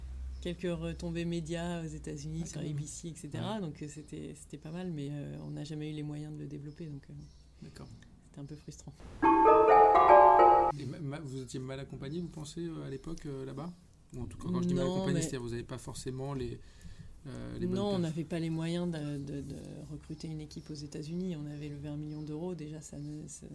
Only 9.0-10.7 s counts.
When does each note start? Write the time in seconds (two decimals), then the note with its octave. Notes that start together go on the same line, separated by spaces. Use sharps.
9.22 D4 E4 G4 A5 C#6
9.45 A4 A#4 D#5 A#5
9.68 A4 C5 E5 F#5 G#5
9.94 F#4 G4 F5 F#5 B5 D6
10.08 F#4 G#4 D5 G#5 A5
10.39 F4 A#4 C5 G#5